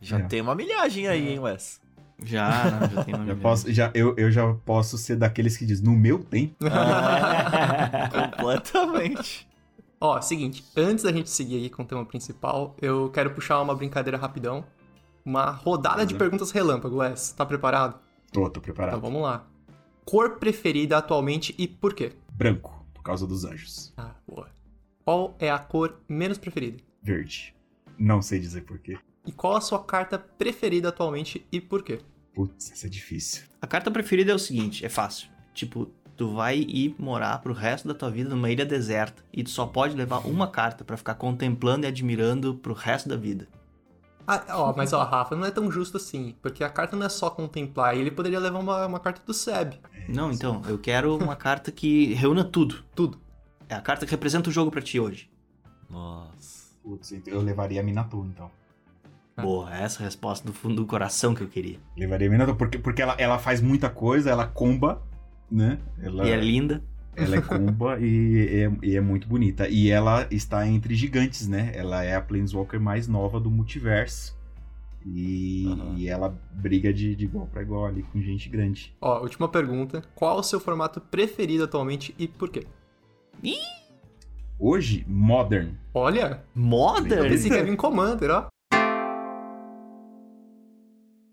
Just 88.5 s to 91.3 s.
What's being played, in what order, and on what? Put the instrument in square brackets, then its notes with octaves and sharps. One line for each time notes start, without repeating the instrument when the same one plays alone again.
[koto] A3 C4 F4 G4